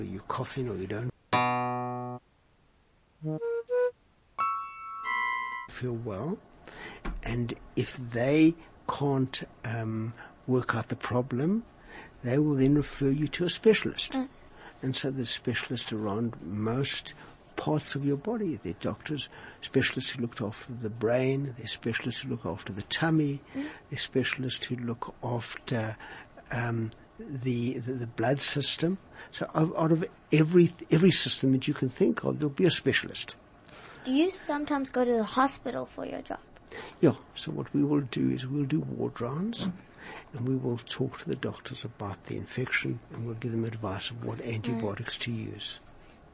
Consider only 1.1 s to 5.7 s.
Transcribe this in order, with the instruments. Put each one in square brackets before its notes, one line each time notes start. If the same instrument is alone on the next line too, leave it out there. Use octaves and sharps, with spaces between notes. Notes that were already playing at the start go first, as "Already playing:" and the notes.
[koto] B2
[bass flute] D#3
A#4
B4
[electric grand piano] C#6 E6
[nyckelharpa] B5 C6